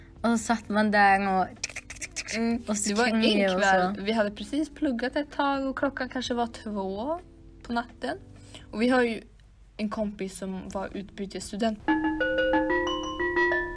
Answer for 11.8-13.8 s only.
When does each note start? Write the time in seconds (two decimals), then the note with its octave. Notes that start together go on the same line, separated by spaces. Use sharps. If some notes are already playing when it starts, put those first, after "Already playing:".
11.88 D#4
12.04 D#4
12.20 C5
12.38 C5
12.53 D#4
12.70 F4
12.87 C6
13.03 C6
13.19 F4
13.36 F4
13.52 D#5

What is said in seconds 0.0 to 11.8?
Och så satt man där och... Mm, det var en kväll, vi hade precis pluggat ett tag och klockan kanske var två på natten. Och vi har ju en kompis som var utbytesstudent